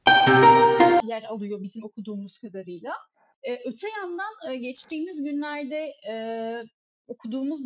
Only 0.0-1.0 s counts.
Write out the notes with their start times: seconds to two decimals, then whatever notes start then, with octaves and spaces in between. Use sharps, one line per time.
0.07 G5
0.27 C3
0.43 A#4
0.80 F4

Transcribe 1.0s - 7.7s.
yer alıyor bizim okuduğumuz kadarıyla. E, öte yandan e, geçtiğimiz günlerde e, okuduğumuz